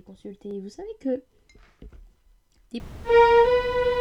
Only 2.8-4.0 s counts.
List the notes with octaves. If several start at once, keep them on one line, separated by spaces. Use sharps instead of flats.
A#4
B4